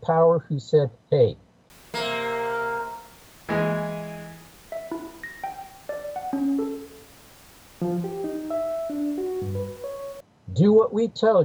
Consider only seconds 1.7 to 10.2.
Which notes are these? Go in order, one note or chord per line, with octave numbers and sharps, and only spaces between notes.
C3 A#3
E3 G#3 G#5
E5
E4
A#6
G5
D5
F#5
C#4
A4
F3
G4
D#4
E5
D4
F#4
G2
B4
C#5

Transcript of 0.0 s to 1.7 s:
power who said, hey,